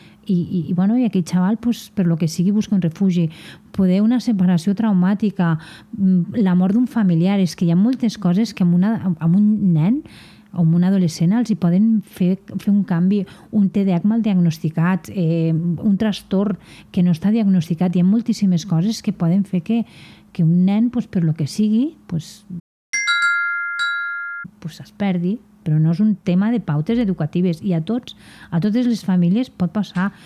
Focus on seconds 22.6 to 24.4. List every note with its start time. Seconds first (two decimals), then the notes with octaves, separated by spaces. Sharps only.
22.93 G#6 C7
23.07 F6 G#6
23.22 F6 G#6
23.79 F6 G#6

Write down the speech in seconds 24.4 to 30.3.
pues es perdi però no és un tema de pautes educatives i a tots, a totes les famílies pot passar.